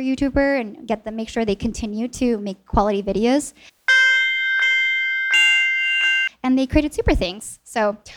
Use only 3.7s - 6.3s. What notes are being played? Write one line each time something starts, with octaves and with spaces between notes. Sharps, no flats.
G6 C7 G7
G6 C7 G7
G6 C7 F7
G6 C7 F7